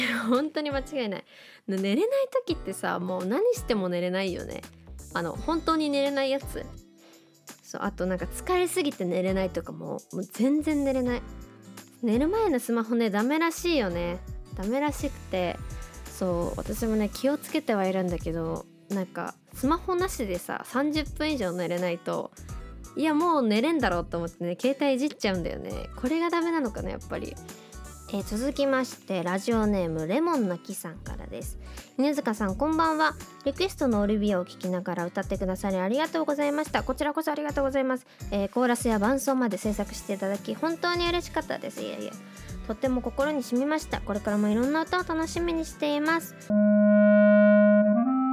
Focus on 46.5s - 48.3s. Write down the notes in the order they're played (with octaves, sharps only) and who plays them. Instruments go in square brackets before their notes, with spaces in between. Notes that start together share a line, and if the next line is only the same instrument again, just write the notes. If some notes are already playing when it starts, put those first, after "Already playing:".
Already playing: [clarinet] G#3
G#3
A#3
C4